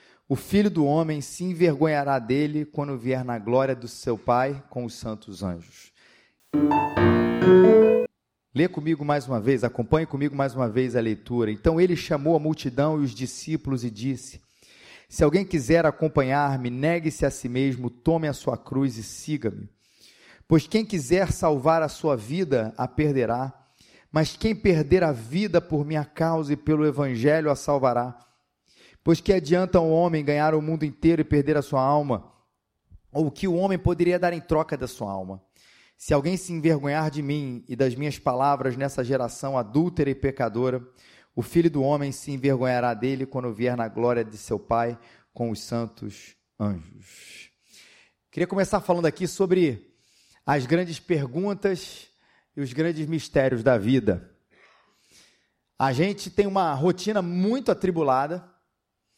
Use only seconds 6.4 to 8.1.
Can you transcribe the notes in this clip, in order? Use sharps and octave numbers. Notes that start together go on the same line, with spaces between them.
D3
A5
A#1
F#3
A3
B4